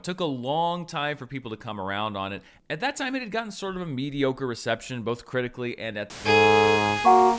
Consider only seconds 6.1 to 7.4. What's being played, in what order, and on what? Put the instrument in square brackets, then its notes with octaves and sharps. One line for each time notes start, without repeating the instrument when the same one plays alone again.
[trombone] G#2 [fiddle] G#4 [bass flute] A4
[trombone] A#3 [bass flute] F#4 [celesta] F#5 C#6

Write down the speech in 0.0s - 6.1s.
It took a long time for people to come around on it. At that time, it had gotten sort of a mediocre reception, both critically and at